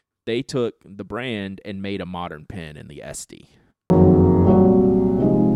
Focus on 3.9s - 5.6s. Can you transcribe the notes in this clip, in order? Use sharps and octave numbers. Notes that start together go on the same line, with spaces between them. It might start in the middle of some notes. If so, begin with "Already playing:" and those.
Already playing: F#1 F2 D#3 F#3
C2 A#2 F#3
C3 F3 G#3 D#4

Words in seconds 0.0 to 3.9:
they took the brand and made a modern pen in the SD.